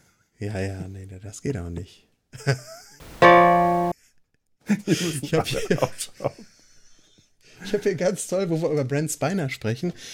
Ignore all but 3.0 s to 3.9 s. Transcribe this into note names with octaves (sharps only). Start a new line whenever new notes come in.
F3 C#5 D5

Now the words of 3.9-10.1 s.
ich habe hier, ich habe hier ganz toll, wo wir über Brent Spiner sprechen.